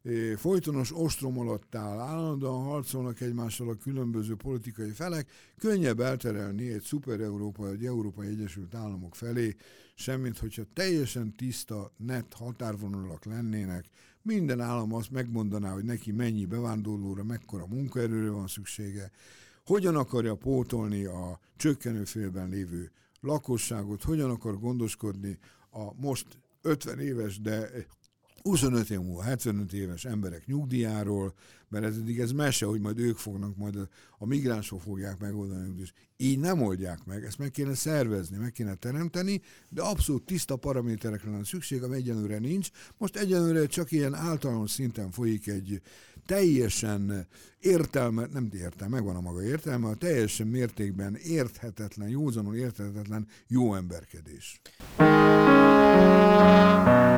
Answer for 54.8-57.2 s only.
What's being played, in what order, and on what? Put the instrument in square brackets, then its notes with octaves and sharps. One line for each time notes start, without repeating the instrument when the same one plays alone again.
[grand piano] D#3 [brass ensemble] G#3
[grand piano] C#4
F#3
F#2
[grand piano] B2 [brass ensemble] F#3